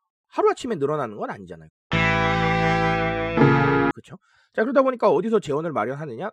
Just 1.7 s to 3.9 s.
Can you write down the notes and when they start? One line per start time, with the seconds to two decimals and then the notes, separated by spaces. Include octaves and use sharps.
1.93 A1 E3 G4
3.37 A#2 C#3 A4